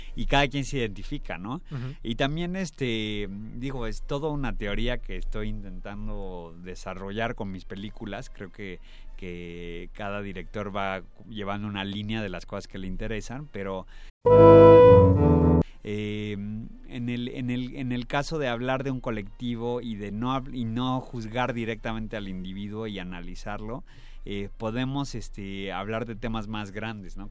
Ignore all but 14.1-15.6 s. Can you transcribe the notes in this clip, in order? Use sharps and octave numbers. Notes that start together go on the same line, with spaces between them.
G#1 E4 B4
A1 F#2
E2 D3